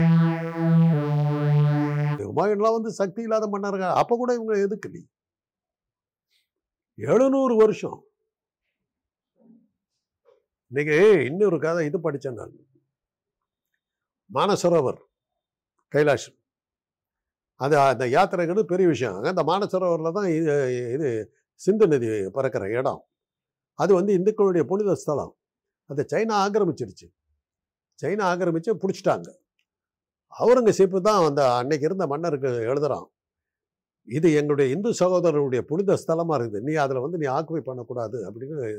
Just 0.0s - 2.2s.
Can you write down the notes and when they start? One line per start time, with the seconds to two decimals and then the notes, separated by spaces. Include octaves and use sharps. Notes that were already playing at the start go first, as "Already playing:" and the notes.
Already playing: E3
0.93 D3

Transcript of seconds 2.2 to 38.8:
ஹுமாயூன்லாம் வந்து சக்தி இல்லாத மன்னர்கள். அப்போ கூட இவங்க எதுக்கு நீ? எழுநூறு வருஷம் இன்னைக்கு இன்னொரு கதை இது படித்தேன் நான். மானசரோவர் கைலாஷம் அது அந்த யாத்திரைங்கிறது பெரிய விஷயம். அந்த மானசரோவரில் தான் இது இது சிந்து நதி பறக்கிற இடம். அது வந்து இந்துக்களுடைய புனித ஸ்தலம். அது சைனா ஆக்கிரமிச்சிருச்சு. சைனா ஆக்கிரமிச்சு பிடிச்சிட்டாங்க. அவுரங்கசீப்பு தான் அந்த அன்னைக்கு இருந்த மன்னருக்கு எழுதுகிறான் இது எங்களுடைய இந்து சகோதரருடைய புனித ஸ்தலமாக இருக்குது. நீ அதில் வந்து நீ ஆக்குவை பண்ணக்கூடாது அப்படின்னு